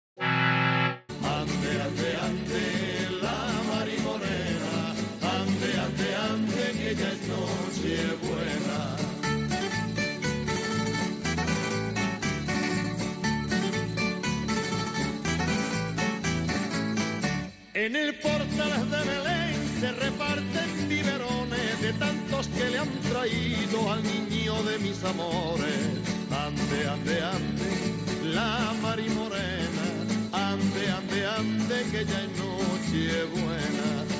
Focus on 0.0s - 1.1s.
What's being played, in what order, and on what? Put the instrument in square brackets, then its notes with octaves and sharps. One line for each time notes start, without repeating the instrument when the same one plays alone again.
[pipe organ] B2 E3 F#3 C4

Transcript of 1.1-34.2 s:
Ande, ande, ande, la marimorena. Ande, ande, ande, que ya es noche buena. En el portal de Belén se reparten biberones de tantos que le han traído al niño de mis amores. Ande, ande, ande, la marimorena. Ande, ande, ande, que ya es noche buena.